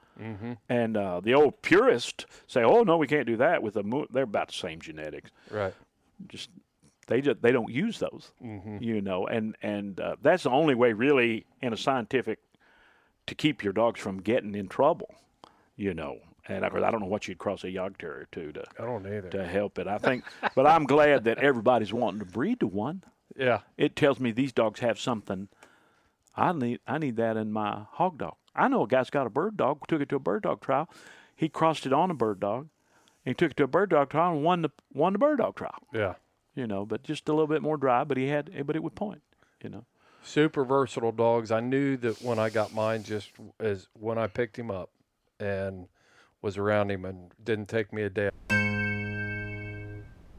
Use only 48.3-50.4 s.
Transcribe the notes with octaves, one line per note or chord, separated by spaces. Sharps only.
G#2 G6 C#7 E7